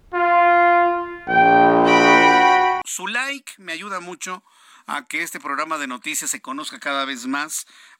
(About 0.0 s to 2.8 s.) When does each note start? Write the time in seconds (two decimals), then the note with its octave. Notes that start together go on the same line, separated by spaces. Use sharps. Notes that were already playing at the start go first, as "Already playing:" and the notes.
0.14 F4
1.28 A#1 G5
1.85 F#4 G5 B5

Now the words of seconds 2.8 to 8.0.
Su like me ayuda mucho a que este programa de noticias se conozca cada vez más